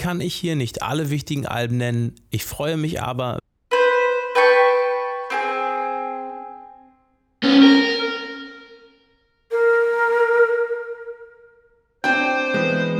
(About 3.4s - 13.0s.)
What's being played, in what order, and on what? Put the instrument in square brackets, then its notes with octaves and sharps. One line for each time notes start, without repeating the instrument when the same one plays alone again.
[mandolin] B4 C5
B4 G5 A5 C#6
C4 G4 G#4
[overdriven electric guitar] B3 C#4
A#4
[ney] A#4
[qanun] C4 D4 [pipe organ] C5 [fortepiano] G5
[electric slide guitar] E3 G#3 [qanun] B3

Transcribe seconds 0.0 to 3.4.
kann ich hier nicht alle wichtigen Alben nennen. Ich freue mich aber,